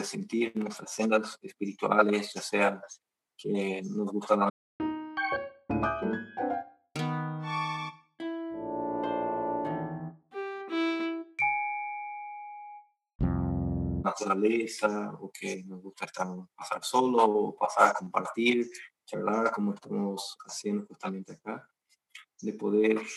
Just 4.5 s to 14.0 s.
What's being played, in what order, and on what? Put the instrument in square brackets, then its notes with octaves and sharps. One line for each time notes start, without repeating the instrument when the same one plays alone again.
[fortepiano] D#4
[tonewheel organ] G5 C#6
[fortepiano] C#5
[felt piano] C#2 A2 D4 F5 D#7
E5 G#5 D6 D#6 F#6 G6
F#3 G3 A3 A#3 E4
G#6
C4 D4 B4 F#5 G5
F5 G5
[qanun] D#3 B3
[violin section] A5 C#6 D6
[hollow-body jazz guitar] E4
[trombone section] A#1 A2 D4
[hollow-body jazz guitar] C5
E2 D#3
[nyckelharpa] G4
E4
[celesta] G#5 C#7 D7
[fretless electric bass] C2 F2